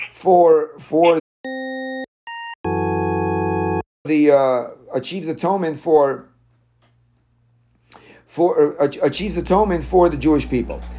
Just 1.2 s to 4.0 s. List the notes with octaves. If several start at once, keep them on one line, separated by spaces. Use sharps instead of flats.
C4 A#6
A#5
F#2 E3 F#4 A4 G#5